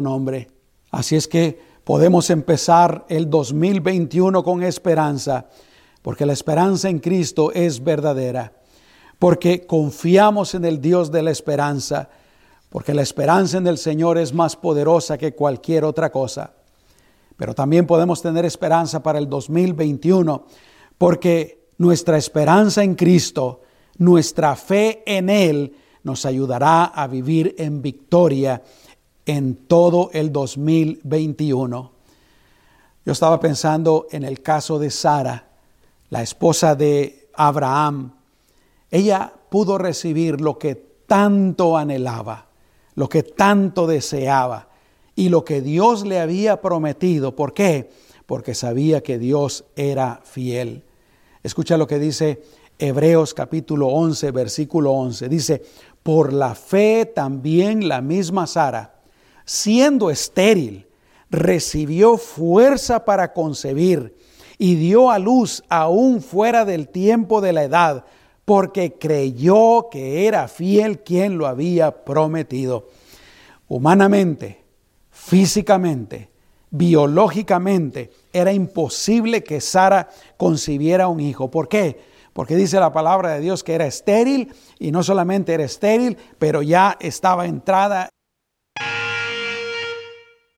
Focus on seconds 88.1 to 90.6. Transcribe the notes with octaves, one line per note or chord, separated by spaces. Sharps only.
A#4 G#5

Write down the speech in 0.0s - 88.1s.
nombre. Así es que podemos empezar el 2021 con esperanza porque la esperanza en Cristo es verdadera. Porque confiamos en el Dios de la esperanza, porque la esperanza en el Señor es más poderosa que cualquier otra cosa. Pero también podemos tener esperanza para el 2021, porque nuestra esperanza en Cristo, nuestra fe en Él, nos ayudará a vivir en victoria en todo el 2021. Yo estaba pensando en el caso de Sara, la esposa de Abraham. Ella pudo recibir lo que tanto anhelaba, lo que tanto deseaba y lo que Dios le había prometido. ¿Por qué? Porque sabía que Dios era fiel. Escucha lo que dice Hebreos capítulo 11, versículo 11. Dice, por la fe también la misma Sara, siendo estéril, recibió fuerza para concebir y dio a luz aún fuera del tiempo de la edad, porque creyó que era fiel quien lo había prometido. Humanamente, físicamente, biológicamente, era imposible que Sara concibiera un hijo. ¿Por qué? Porque dice la palabra de Dios que era estéril y no solamente era estéril, pero ya estaba entrada